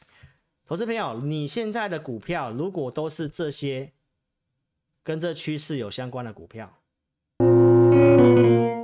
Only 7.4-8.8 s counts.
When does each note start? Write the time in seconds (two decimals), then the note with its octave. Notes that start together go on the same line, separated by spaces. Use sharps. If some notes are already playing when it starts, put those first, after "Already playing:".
Already playing: A#2 C4
7.92 C#4
8.18 B3
8.37 B3
8.44 A#3